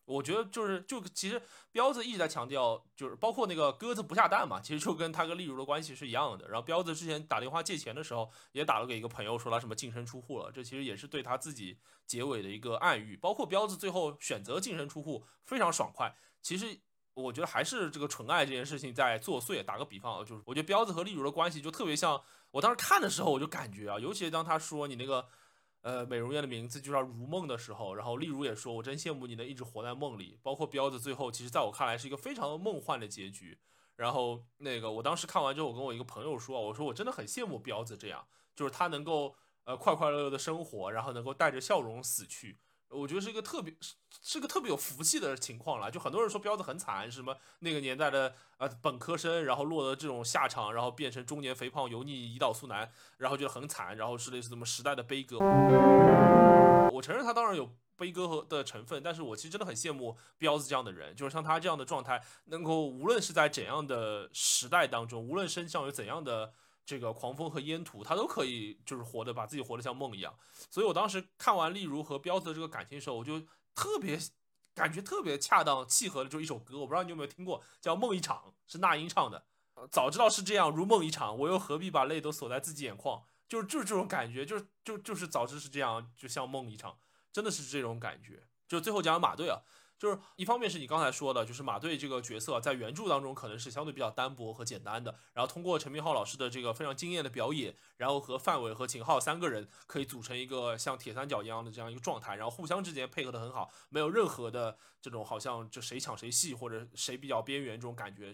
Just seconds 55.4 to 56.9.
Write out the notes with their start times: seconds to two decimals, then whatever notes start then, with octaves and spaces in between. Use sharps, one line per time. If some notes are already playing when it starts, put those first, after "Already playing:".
Already playing: G3
55.51 C#3
55.69 G3 C4
55.79 C#4
55.89 C4
55.98 E3
56.07 F3 G#3
56.20 G#3
56.32 A#3
56.45 G3
56.57 G3
56.71 G3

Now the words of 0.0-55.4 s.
我觉得就是就其实彪子一直在强调，就是包括那个鸽子不下蛋嘛，其实就跟他跟例如的关系是一样的。然后彪子之前打电话借钱的时候，也打了给一个朋友，说他什么净身出户了，这其实也是对他自己结尾的一个暗喻。包括彪子最后选择净身出户，非常爽快。其实我觉得还是这个纯爱这件事情在作祟。打个比方啊，就是我觉得彪子和例如的关系就特别像，我当时看的时候我就感觉啊，尤其是当他说你那个。呃，美容院的名字就叫如梦的时候，然后例如也说，我真羡慕你能一直活在梦里。包括彪子最后，其实在我看来是一个非常梦幻的结局。然后那个，我当时看完之后，我跟我一个朋友说，我说我真的很羡慕彪子这样，就是他能够呃快快乐乐的生活，然后能够带着笑容死去。我觉得是一个特别是是个特别有福气的情况了。就很多人说彪子很惨，什么那个年代的呃本科生，然后落得这种下场，然后变成中年肥胖油腻胰岛素男，然后觉得很惨，然后是类似什么时代的悲歌。